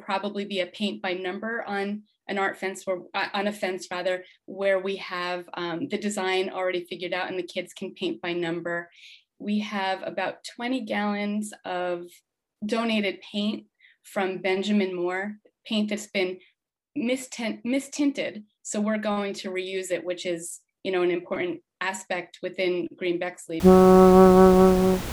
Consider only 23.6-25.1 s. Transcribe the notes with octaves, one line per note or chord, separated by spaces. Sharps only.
F#3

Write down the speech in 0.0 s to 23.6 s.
probably be a paint by number on an art fence or uh, on a fence rather, where we have um, the design already figured out and the kids can paint by number. We have about 20 gallons of donated paint from Benjamin Moore, paint that's been mistint- mistinted. So we're going to reuse it, which is you know an important aspect within Green Bexley